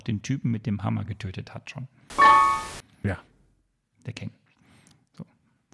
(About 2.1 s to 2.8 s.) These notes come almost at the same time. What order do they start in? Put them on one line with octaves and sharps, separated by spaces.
C#6 A6 A5 D#6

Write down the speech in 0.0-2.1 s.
den Typen mit dem Hammer getötet hat schon.